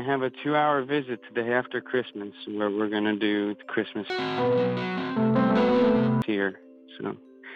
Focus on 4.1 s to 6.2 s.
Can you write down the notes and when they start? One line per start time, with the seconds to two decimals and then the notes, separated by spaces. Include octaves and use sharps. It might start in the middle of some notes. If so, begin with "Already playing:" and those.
Already playing: F#4
4.19 C4
4.38 B2 B3
4.57 F#3
4.77 F#4
4.97 C4
5.16 C3 A3
5.35 G3 C4
5.49 A3
5.55 B3 F#4
5.69 B3
5.74 C4
5.81 A3
5.95 C3